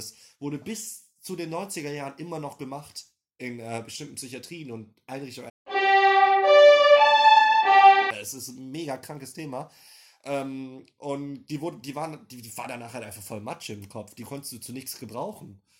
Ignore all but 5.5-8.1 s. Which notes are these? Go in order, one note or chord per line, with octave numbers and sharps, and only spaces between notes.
G4
D5
A5
G4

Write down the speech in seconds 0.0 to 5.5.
Das wurde bis zu den 90er Jahren immer noch gemacht in äh, bestimmten Psychiatrien und Einrichtungen.